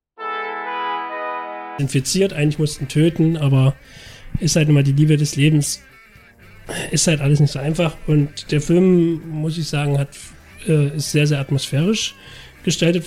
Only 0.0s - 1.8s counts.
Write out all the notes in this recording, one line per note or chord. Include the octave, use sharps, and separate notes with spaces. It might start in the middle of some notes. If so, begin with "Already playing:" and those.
G#3 B3 E4 A4
G#4 B4
G#3 B3 E4 B4 D#5